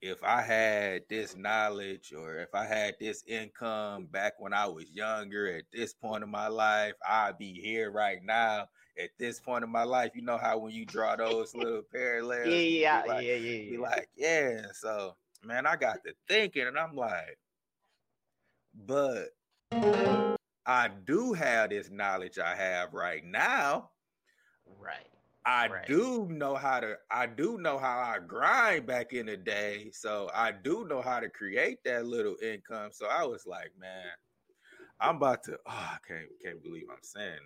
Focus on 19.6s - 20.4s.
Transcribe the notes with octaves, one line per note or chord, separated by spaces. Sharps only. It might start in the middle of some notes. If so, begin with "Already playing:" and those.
A#3
G#3
G3 A#3
G#3 C4 C5
A#4